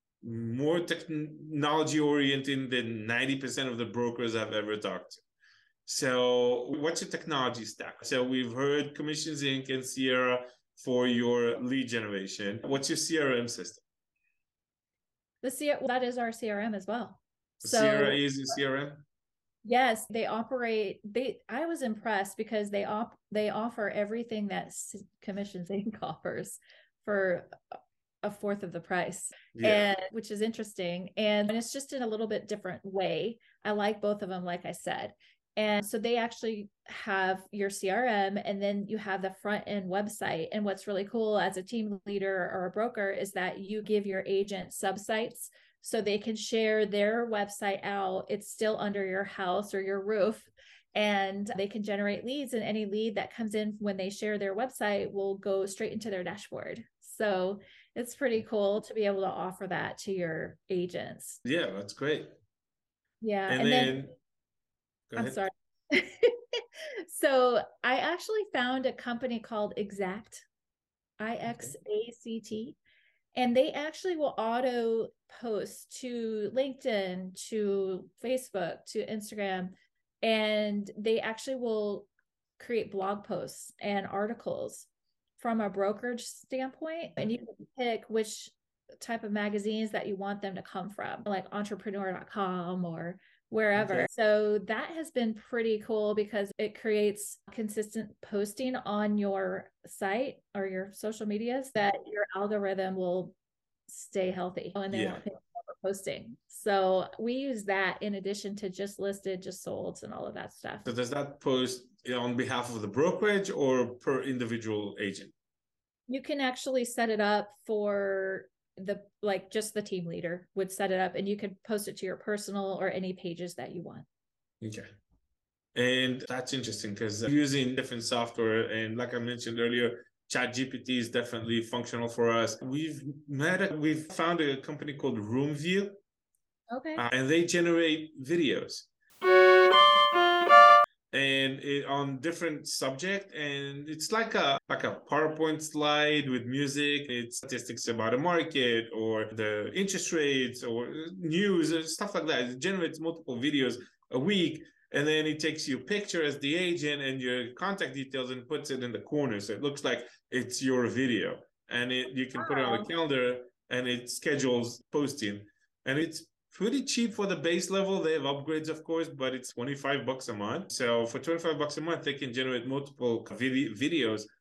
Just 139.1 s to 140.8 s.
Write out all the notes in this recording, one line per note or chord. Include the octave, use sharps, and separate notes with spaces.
F#4 C#5
D5 C6
F4
D5 F5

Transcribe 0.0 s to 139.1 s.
more technology oriented than 90% of the brokers I've ever talked to. So what's your technology stack? So we've heard Commissions Inc. and Sierra for your lead generation. What's your CRM system? The C- that is our CRM as well. So, Sierra is your CRM? Yes, they operate. They I was impressed because they op they offer everything that Commissions Inc. offers for a fourth of the price, yeah. and which is interesting. And, and it's just in a little bit different way. I like both of them, like I said. And so they actually have your CRM and then you have the front end website. And what's really cool as a team leader or a broker is that you give your agent subsites so they can share their website out. It's still under your house or your roof and they can generate leads and any lead that comes in when they share their website will go straight into their dashboard. So it's pretty cool to be able to offer that to your agents. Yeah, that's great. Yeah. And, and then, then I'm sorry. so I actually found a company called IXACT I X A C T and they actually will auto post to LinkedIn, to Facebook, to Instagram, and they actually will create blog posts and articles from a brokerage standpoint. And you can pick which type of magazines that you want them to come from, like entrepreneur.com or wherever. Okay. So that has been pretty cool because it creates consistent posting on your site or your social medias that your algorithm will stay healthy oh, and they yeah. posting. So we use that in addition to just listed, just sold, and all of that stuff. So does that post on behalf of the brokerage or per individual agent? You can actually set it up for the like just the team leader would set it up and you could post it to your personal or any pages that you want. Okay. And that's interesting because using different software and like I mentioned earlier, ChatGPT is definitely functional for us. We've met, a, we've found a company called Roomvu. Okay. Uh, and they generate videos